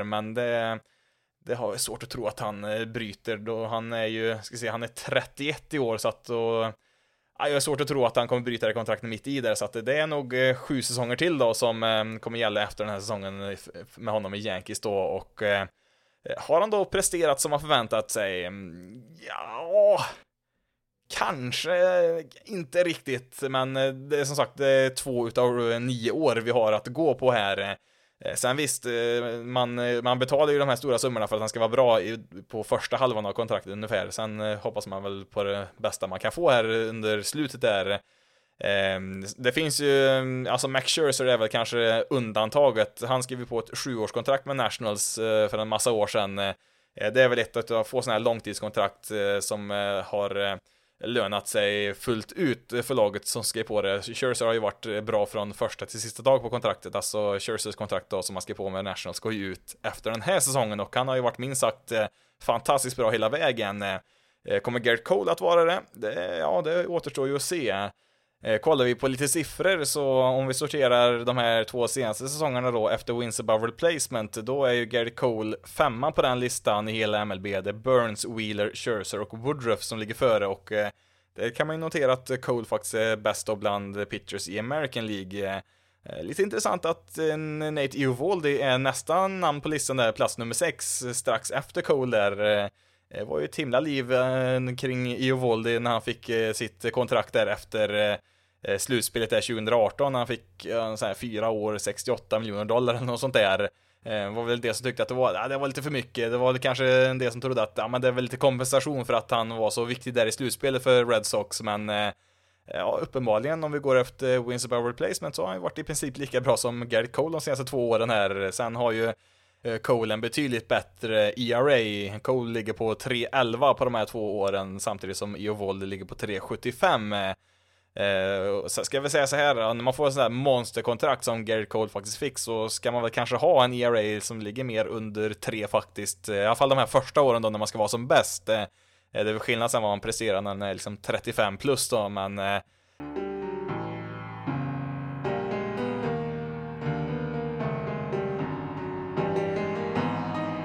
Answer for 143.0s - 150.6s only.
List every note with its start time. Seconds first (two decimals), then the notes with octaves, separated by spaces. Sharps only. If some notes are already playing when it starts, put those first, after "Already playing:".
Already playing: D2 D3
143.16 G3
143.42 F#3
143.68 A1 A2 E3
144.47 F#1 E2 C#3
145.24 A#1 A#2 G3
145.51 G#3
145.77 B3
146.03 D#2 D#3 A#3
146.81 D#2 D3 A#3
147.08 B3
147.34 A#3
147.60 F#1 F2 C3 D#3 A3
147.87 G#3
148.13 G3
148.39 G#1 F#2 D3
148.77 F#3
149.17 A1 G2 E3 G3
149.36 G3
149.56 G#3
149.75 A#3
149.95 G#1 G#2 E3 B3
150.34 D#4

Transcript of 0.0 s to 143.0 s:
men det, det har jag svårt att tro att han bryter då han är ju, ska se, han är 31 i år så att då jag har svårt att tro att han kommer bryta det kontraktet mitt i där, så att det är nog eh, sju säsonger till då som eh, kommer gälla efter den här säsongen med honom i Yankees då och eh, har han då presterat som man förväntat sig? Mm, ja, kanske inte riktigt, men det är som sagt två utav nio år vi har att gå på här. Eh, sen visst, eh, man, eh, man betalar ju de här stora summorna för att han ska vara bra i, på första halvan av kontraktet ungefär. Sen hoppas man väl på det bästa man kan få här under slutet där. Ehm, det finns ju, alltså Max Scherzer är väl kanske undantaget. Han skrev ju på ett sjuårskontrakt med Nationals för en massa år sedan. Det är väl ett av få sådana här långtidskontrakt som har lönat sig fullt ut för laget som skrev på det. Scherzer har ju varit bra från första till sista dag på kontraktet, alltså Scherzers kontrakt då som han skrev på med Nationals går ju ut efter den här säsongen och han har ju varit minst sagt eh, fantastiskt bra hela vägen. Eh, kommer Garrett Cole att vara det? det ja, det återstår ju att se. Eh, kollar vi på lite siffror så om vi sorterar de här två senaste säsongerna då efter wins above replacement, då är ju Gary Cole femma på den listan i hela MLB. Det är Burns, Wheeler, Scherzer och Woodruff som ligger före och eh, det kan man ju notera att Cole faktiskt är bäst av bland pitchers i American League. Eh, eh lite intressant att eh, Nate Eovaldi är nästa namn på listan där, plats nummer 6, eh, strax efter Cole där. Det var ju ett himla liv kring Eovaldi när han fick sitt kontrakt där efter Eh, slutspelet där 2018 när han fick en sån här fyra år, 68 miljoner dollar eller något sånt där. Det var väl det som tyckte att det var, ja, det var lite för mycket. Det var kanske en del som trodde att ja, men det är väl lite kompensation för att han var så viktig där i slutspelet för Red Sox, men eh, ja, uppenbarligen om vi går efter wins above replacement så har han ju varit i princip lika bra som Garrett Cole de senaste två åren här. Sen har ju Cole en betydligt bättre ERA. Cole ligger på 3.11 på de här två åren samtidigt som Eovaldi ligger på 3.75. Eh, ska jag väl säga så här, när man får sådär monsterkontrakt som Gary Cole faktiskt fick så ska man väl kanske ha en ERA som ligger mer under tre faktiskt. Eh, I alla fall de här första åren då när man ska vara som bäst. Eh, eh det är väl skillnad sen vad man presterar när man är liksom 35 plus då, men eh, eh,